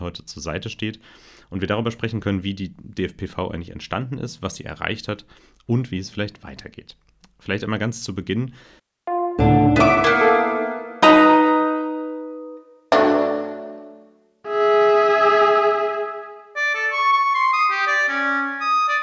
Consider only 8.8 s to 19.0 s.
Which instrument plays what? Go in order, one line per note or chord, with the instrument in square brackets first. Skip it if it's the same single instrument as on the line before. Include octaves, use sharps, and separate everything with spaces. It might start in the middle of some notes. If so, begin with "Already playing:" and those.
[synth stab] F4
[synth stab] C#2 A2 [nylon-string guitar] D3 D4
[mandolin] B3 D6 [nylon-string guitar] E4 E5
[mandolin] A#3 B3
[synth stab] A4 F5
[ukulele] D#4 B4 A#5
[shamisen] F#3 A3 D4 [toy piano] E5
[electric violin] G#4 E5
[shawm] D5
A4
C#6
C#6
C6
D#6
G4
D5
C#4
D#6
D5